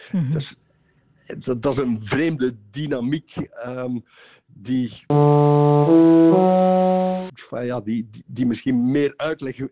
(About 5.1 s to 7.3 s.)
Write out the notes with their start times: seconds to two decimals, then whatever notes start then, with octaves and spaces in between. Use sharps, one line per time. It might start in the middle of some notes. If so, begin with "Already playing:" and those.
Already playing: D3
5.87 E3
6.32 F#3